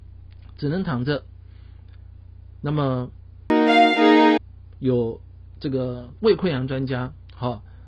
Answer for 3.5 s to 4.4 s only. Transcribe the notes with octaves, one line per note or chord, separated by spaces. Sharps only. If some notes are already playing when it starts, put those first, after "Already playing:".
Already playing: A#3 D#4 F#4
F5
A#3 D#4 G#4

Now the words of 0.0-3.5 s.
只能躺着。那么